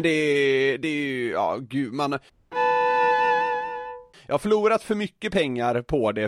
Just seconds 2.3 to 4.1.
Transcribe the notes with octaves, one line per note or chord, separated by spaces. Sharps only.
B4 A5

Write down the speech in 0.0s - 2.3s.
det är, det är ju, ja gud, man,